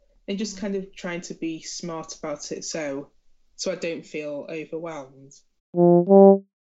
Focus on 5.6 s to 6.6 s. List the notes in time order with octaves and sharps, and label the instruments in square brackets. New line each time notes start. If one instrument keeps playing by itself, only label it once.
[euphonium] F3
G3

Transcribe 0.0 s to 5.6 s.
and just kind of trying to be smart about it so so I don't feel overwhelmed.